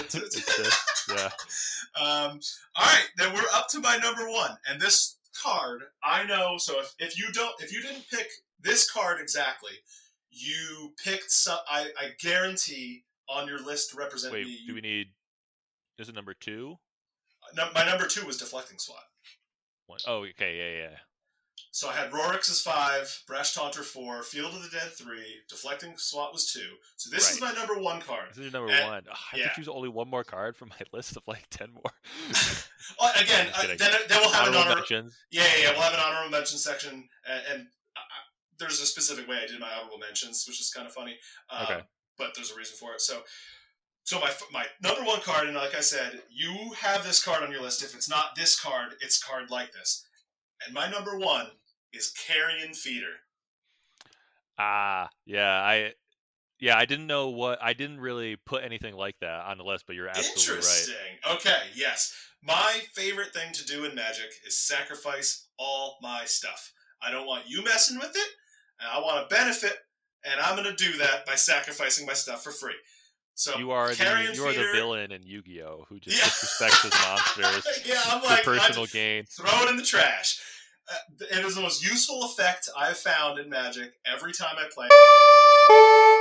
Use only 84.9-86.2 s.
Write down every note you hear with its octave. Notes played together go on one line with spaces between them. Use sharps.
D5
A4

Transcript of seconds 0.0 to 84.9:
just, yeah. Um, all right, then we're up to my number one, and this card I know. So if, if you don't, if you didn't pick this card exactly, you picked some. I, I guarantee on your list to represent Wait, me. do we need is it number two? no, my number two was deflecting swat. One. Oh, okay, yeah, yeah. So I had Rorik's five, Brash Taunter four, Field of the Dead three, deflecting swat was two. So this is my number one card. This is your number And- one. Ugh, I yeah. choose only one more card from my list of like ten more. Oh, again, uh, then, then we'll have an Honorable honor. mentions. Yeah, yeah, yeah, we'll have an honorable mention section, and, and uh, there's a specific way I did my honorable mentions, which is kind of funny. Um, Okay. But there's a reason for it. So, so my my number one card, and like I said, you have this card on your list. If it's not this card, it's card like this. And my number one is Carrion Feeder. Ah, yeah, I, yeah, I didn't know what I didn't really put anything like that on the list, but you're absolutely right. Interesting. Okay, yes. My favorite thing to do in Magic is sacrifice all my stuff. I don't want you messing with it, and I want to benefit, and I'm going to do that by sacrificing my stuff for free. So You are the you are the villain in Yu-Gi-Oh who just Yeah. disrespects his monsters yeah, I'm for like, personal gain. throw it in the trash. Uh, it is the most useful effect I've found in Magic every time I play